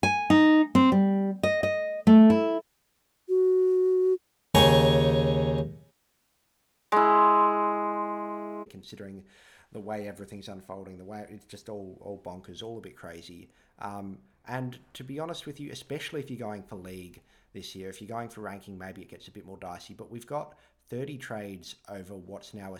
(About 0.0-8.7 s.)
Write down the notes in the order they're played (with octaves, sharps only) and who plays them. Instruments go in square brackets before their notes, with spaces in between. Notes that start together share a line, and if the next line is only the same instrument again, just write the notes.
[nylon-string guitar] G#5
D#4
C4
G3
D#5
D#5
A3
E4
[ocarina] F#4
[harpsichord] D#2 C#3 G5 G#5 A#5 C#6
[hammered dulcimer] G#3 E4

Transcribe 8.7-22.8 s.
considering the way everything's unfolding. The way it's just all all bonkers, all a bit crazy. Um, and to be honest with you, especially if you're going for league this year, if you're going for ranking, maybe it gets a bit more dicey. But we've got 30 trades over what's now a